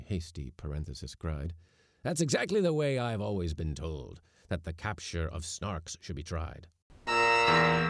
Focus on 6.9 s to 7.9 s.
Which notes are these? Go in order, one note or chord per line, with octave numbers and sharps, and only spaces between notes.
A#2 A#5 E6
E2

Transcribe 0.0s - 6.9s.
hasty parenthesis cried. That's exactly the way I've always been told, that the capture of snarks should be tried.